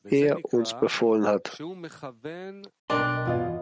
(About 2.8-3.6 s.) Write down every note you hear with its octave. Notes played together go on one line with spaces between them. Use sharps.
B1 D4 A#4 D#5 G5 C6
E2 F4 D#5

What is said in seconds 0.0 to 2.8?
er uns befohlen hat.